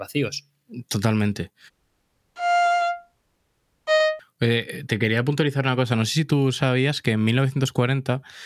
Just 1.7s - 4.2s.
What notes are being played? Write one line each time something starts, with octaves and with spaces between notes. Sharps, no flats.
F5
D#5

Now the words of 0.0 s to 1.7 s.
vacíos. Totalmente.